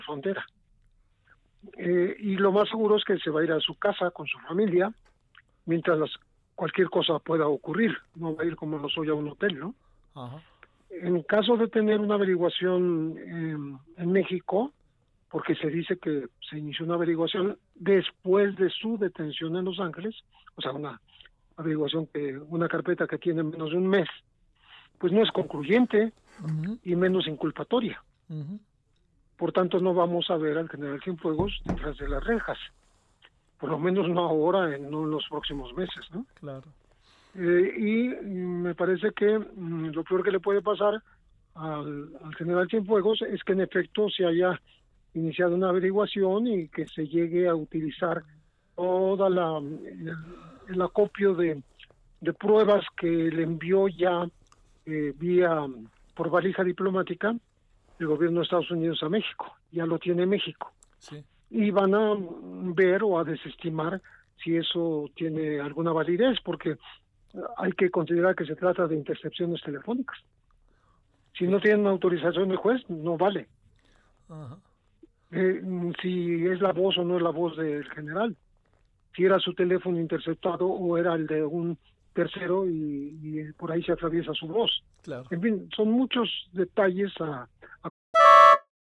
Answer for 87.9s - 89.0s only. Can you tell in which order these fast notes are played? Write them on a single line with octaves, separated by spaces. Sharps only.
E5 D5 C#5